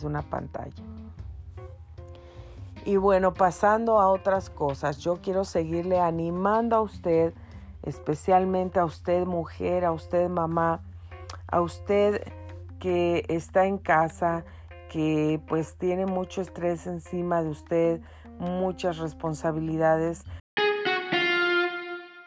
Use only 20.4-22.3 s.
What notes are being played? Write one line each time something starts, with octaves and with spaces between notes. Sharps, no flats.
G#4
F#4
F4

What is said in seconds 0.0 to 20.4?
de una pantalla. Y bueno, pasando a otras cosas, yo quiero seguirle animando a usted, especialmente a usted mujer, a usted mamá, a usted que está en casa, que pues tiene mucho estrés encima de usted, muchas responsabilidades,